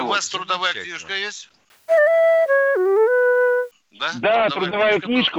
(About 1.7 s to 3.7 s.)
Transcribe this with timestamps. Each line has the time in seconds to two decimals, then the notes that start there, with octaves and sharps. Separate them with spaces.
1.89 E5
1.98 D5
2.07 E5
2.48 C#5
2.76 F#4
2.86 G4
2.96 A4
3.07 B4